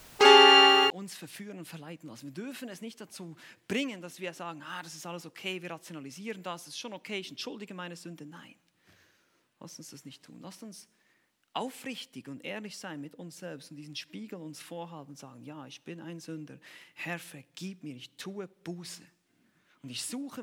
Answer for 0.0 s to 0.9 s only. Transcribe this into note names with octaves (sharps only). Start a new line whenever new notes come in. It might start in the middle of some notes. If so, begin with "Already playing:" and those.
C#4 G4 G#4 A5 F6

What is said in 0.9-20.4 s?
uns verführen und verleiten lassen. Wir dürfen es nicht dazu bringen, dass wir sagen, ah, das ist alles okay, wir rationalisieren das, das ist schon okay, ich entschuldige meine Sünde. Nein, lass uns das nicht tun. Lass uns aufrichtig und ehrlich sein mit uns selbst und diesen Spiegel uns vorhalten und sagen, ja, ich bin ein Sünder. Herr, vergib mir, ich tue Buße. Und ich suche